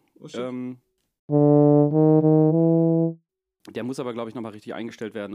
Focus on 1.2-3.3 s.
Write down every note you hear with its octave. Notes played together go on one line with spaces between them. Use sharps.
D3
D#3
D#3
E3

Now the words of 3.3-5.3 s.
der muss aber, glaube ich, nochmal richtig eingestellt werden.